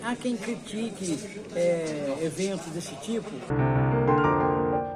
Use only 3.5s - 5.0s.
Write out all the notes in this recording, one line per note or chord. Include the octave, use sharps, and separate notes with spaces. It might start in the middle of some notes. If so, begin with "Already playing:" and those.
Already playing: C2 D3
C3
C2
A#3
D3 G5 C6
F6
F2 A#5 D6
A#3 G5 C6
A#3
D5 G5